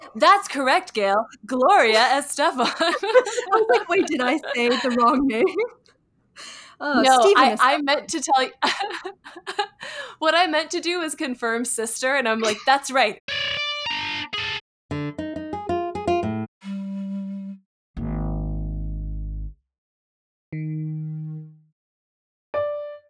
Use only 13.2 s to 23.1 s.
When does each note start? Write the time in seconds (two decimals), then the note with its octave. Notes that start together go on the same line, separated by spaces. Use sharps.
13.29 C#5 D5
13.57 D5
13.86 D4 A#5
14.34 G#4 A4
14.91 D3
15.18 D#4
15.36 D#4
15.53 G#4
15.69 F4
15.95 G#4
16.07 F4
16.23 A2
16.63 G3
17.97 G#1 A#3
20.53 D#3
22.54 D5